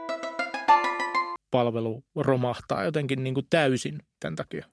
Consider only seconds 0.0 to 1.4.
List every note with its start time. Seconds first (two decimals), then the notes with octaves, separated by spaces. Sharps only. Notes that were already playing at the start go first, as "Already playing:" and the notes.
Already playing: E4 B4
0.09 E5
0.23 E5
0.39 F5
0.54 G#5
0.68 F4 A4 D5 A5
0.84 B5
1.00 B5
1.15 C6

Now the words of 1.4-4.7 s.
palvelu romahtaa jotenkin niin kuin täysin tämän takia.